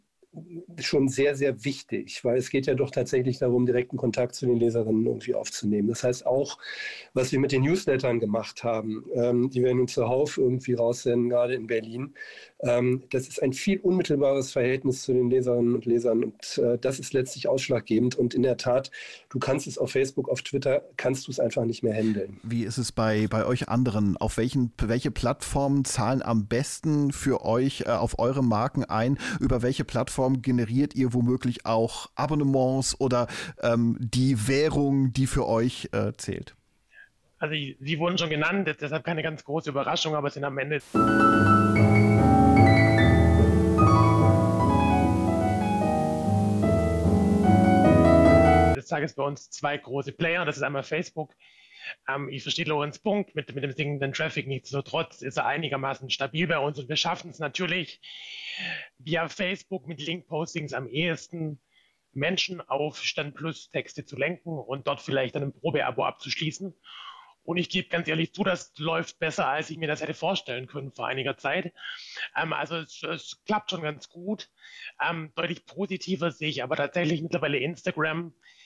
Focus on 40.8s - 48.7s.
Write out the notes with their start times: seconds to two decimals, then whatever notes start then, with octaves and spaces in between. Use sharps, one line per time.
40.94 C#2 B2 A3 C#4 E4 E6
41.07 F#6
41.20 E6
41.33 G#2 F#3 A3 E4 F#6
41.46 E6
41.75 A1 A2 G#3 C#7
41.95 C#7
42.16 E1 D#2 C#3
42.56 A1 A2 E3 C#7
42.66 B6
42.76 C#7
42.87 B6
42.98 E1 E2 B2 A6
43.38 F#2 E3 A3
43.78 A1 A2 E3 A3 D#4 D#6
43.87 C#6
43.95 B5
44.03 C#6
44.19 B1 A2 E3 B3 D#4
44.60 E2 B2 G#3 C#4 B5
44.69 G#5
44.80 G#5
44.90 F#5
45.01 G#2 F#3 B3 E4
45.27 E5
45.41 G#2 D#3 F#3 F#5
45.61 G#5
45.81 D#2 D#3 F#3 D#5
46.22 G#2 D#3 F#3
46.63 E2 D#3 A3 D#4 E5
47.03 F#1 F#2 D#3 G#3
47.43 G#2 F#3 C#4 E4 F#5
47.64 F#5
47.84 E2 C#3 E3 B3 E4 D#5
48.05 E5
48.25 E2 D#3 A3 E5
48.45 F#5